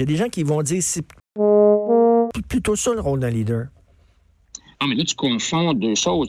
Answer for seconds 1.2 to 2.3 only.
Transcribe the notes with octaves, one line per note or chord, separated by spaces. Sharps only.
G#3
A#3